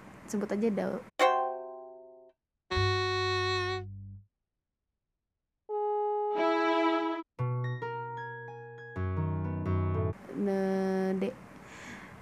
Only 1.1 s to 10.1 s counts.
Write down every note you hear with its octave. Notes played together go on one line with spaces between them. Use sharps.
C3 F#4 C5 G5
G1 G2 F#4
G#4
E4
B2
A#6
A#4
G#6
G#5
G#6
F#2
D#3
B3
F#2
A2